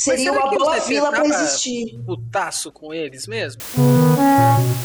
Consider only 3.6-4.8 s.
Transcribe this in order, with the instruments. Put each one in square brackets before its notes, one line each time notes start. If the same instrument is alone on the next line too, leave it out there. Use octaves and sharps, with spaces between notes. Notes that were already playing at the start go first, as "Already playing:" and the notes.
[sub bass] C#3 [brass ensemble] B3
[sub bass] D#3
[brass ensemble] C#4
[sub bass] A#2
B2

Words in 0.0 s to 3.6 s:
Seria uma boa vila pra existir. Putaço com eles mesmo?